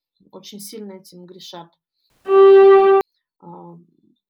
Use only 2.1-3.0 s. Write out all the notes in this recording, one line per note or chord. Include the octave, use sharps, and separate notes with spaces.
G4